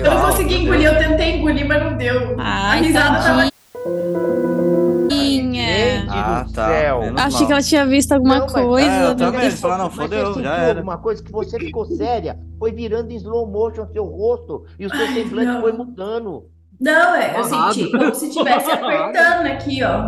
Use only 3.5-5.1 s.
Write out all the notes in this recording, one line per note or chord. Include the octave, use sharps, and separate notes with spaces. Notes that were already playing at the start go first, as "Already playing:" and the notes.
B4
F3 C5
F3
E4 B4
C5
B3
C5
F3 B4
F3 C5
E4
B3